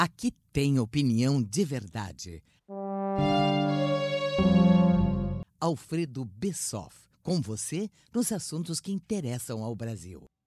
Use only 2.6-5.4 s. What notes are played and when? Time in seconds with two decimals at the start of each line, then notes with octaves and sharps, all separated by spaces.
2.71 G3
3.18 D3 F5
3.67 C#5
4.38 F2 F3 G3
4.95 F#1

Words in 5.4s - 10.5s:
Alfredo Bessoff, com você nos assuntos que interessam ao Brasil.